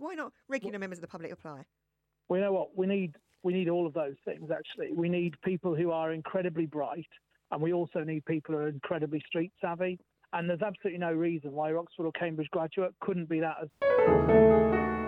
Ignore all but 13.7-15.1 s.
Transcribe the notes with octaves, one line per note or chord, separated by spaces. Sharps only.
C#5
B4
A4
D#2 C#3 E3 G#4
A3 A4
G#4
F#4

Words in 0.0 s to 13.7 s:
Why not regular members of the public apply? Well, you know what? We need we need all of those things. Actually, we need people who are incredibly bright, and we also need people who are incredibly street savvy. And there's absolutely no reason why your Oxford or Cambridge graduate couldn't be that as